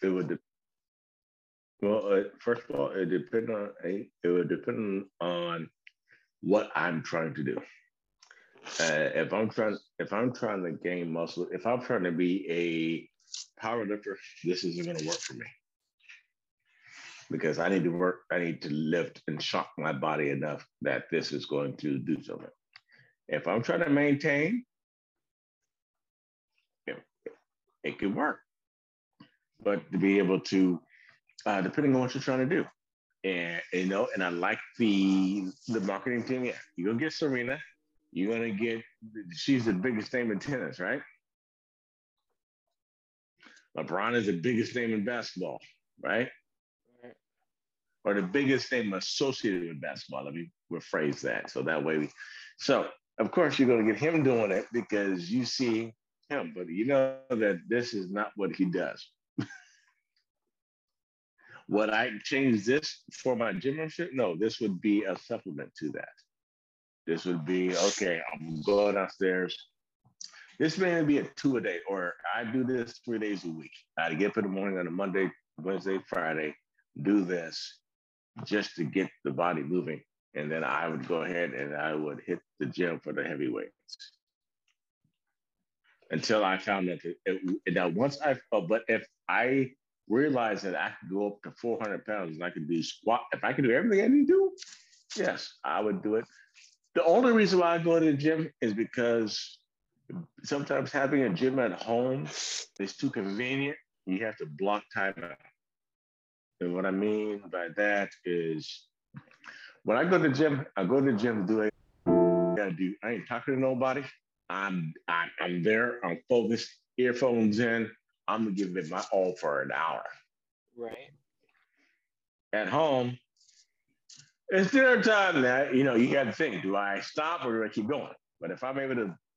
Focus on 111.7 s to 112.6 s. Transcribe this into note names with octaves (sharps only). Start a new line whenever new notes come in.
F3 C4 E4 A4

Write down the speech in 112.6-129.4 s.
gotta do. I ain't talking to nobody. I'm, I'm I'm there, I'm focused, earphones in. I'm gonna give it my all for an hour. Right. At home, it's dinner time. Now you know you got to think: Do I stop or do I keep going? But if I'm able to